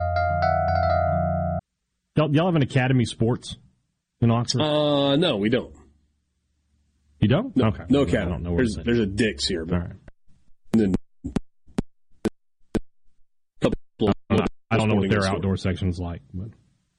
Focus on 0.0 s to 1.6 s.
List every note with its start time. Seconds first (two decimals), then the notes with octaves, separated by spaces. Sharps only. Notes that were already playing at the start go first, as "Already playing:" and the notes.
Already playing: F2 D#5 F5
0.16 D#5 F5
0.30 D3 F3
0.42 E5 F#5
0.68 F2 F#5
0.75 F5
0.83 E5
0.90 D#5 F5
1.08 D3 F3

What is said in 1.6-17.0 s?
Y'all, y'all have an Academy Sports in Oxford? Uh, no, we don't. you don't? No, okay. no I don't know where there's, there's a Dick's here, but All right. and then couple Uh, I don't know what their outdoor section's like, but